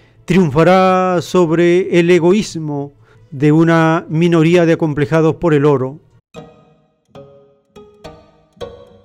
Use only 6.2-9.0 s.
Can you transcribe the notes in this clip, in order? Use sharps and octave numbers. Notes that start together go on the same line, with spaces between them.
D3 D#3 D#6
C#3
G#4
D#3 D4 D#4 D5 F#5 A5
D4 F4 F#4 A#4 B4 C#5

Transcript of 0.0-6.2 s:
triunfará sobre el egoísmo de una minoría de acomplejados por el oro.